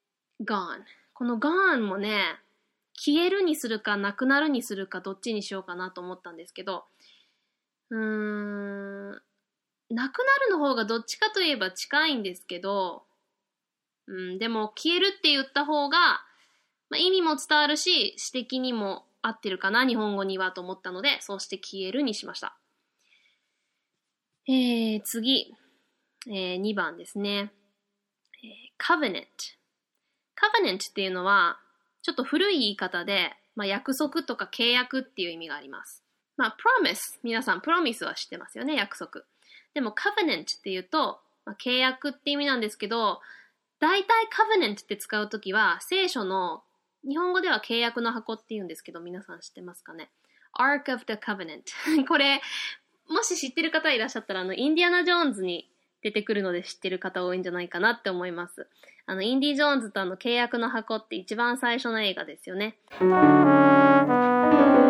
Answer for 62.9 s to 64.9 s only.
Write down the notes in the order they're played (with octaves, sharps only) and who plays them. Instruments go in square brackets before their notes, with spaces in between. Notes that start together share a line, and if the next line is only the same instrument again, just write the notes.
[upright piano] F#3 F#4
[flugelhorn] F#4
[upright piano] D#4
D3 D4
[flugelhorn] C#4
B3
[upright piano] D#4
D4
C#4
C4
B3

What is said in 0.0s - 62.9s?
gone。この gone もね、消えるにするか、なくなるにするか、どっちにしようかなと思ったんですけど、うーん、なくなるの方がどっちかといえば近いんですけど、うん、でも消えるって言った方が、まあ、意味も伝わるし、指摘にも合ってるかな、日本語にはと思ったので、そうして消えるにしました。えー、次、えー、2番ですね。えー、covenant。covenant っていうのは、ちょっと古い言い方で、まあ、約束とか契約っていう意味があります。まあ、promise。皆さん、promise は知ってますよね、約束。でも、covenant っていうと、まあ、契約って意味なんですけど、大体 covenant って使うときは、聖書の 日本語では契約の箱って言うんですけど、皆さん知ってますかね ?Ark of the Covenant これ、もし知ってる方いらっしゃったら、あの、インディアナ・ジョーンズに出てくるので知ってる方多いんじゃないかなって思います。あの、インディ・ジョーンズとあの、契約の箱って一番最初の映画ですよね。